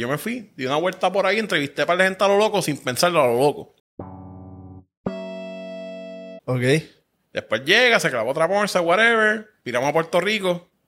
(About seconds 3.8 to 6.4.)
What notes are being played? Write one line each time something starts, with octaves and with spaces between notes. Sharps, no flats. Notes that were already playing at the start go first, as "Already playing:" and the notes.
F#2 A2 D3
F#3 A#3 C#4 E5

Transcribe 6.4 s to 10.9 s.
Ok. Después llega, se clavó otra porza, whatever. Piramos a Puerto Rico.